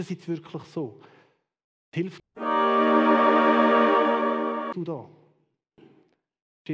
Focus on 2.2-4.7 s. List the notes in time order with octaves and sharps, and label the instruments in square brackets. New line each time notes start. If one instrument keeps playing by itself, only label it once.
[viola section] A#3 D#4 G4 A#4 C#5 D5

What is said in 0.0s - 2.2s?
das jetzt wirklich so? Hilf